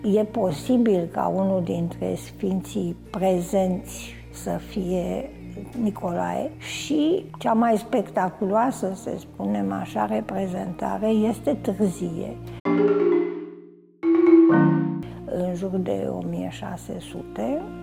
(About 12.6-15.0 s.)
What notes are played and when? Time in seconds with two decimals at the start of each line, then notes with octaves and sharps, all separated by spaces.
12.65 F3 A#3 D4 G4
12.78 G#4
12.88 G4
13.00 F4
13.12 D#4
14.03 E4
14.15 F4
14.27 E4
14.49 D#3 F#3 A3 C#4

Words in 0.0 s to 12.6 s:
e posibil ca unul dintre sfinții prezenți să fie Nicolae și cea mai spectaculoasă, să spunem așa, reprezentare este târzie,